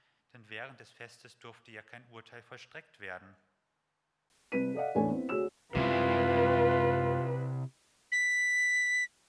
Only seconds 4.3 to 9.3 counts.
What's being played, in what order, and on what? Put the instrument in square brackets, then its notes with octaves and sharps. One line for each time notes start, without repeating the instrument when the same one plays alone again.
[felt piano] C2 C3 B4 B6 D#7
A4 D5 D#5 F5 F#5
A1 E2 A3 D4 C#5 G#5
B3 C4 E4
D2 F#4 G#4 C#5 E6 E7
[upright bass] F#2 G#3 [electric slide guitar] C3 E4 [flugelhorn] F4 [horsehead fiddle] B4
[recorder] B6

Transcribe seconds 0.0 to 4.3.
denn während des Festes durfte ja kein Urteil vollstreckt werden.